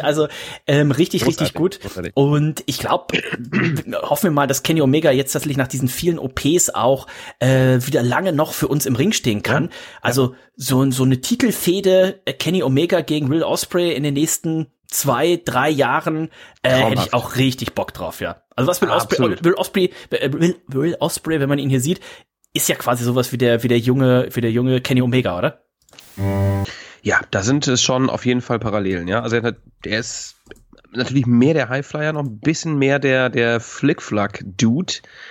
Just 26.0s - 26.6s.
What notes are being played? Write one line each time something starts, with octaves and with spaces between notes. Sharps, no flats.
G2